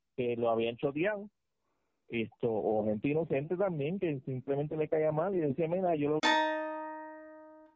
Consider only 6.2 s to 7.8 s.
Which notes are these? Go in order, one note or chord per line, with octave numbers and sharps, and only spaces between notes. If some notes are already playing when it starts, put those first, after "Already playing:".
D#4 A5 A#5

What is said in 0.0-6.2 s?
que lo habían choteado. Esto o gente inocente también que simplemente le caía mal y decía mira yo lo